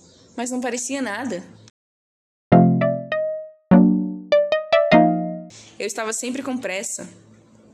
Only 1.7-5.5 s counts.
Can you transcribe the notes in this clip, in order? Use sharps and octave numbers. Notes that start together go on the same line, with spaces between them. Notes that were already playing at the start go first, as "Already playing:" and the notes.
C3 F3 A3 C4 F4 D#5 F5
D5 E5
D#5
F#3 A#3 D4
D5
D#5
D5 E5
F3 A#3 D#4 D#5 F5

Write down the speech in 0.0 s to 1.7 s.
Mas não parecia nada.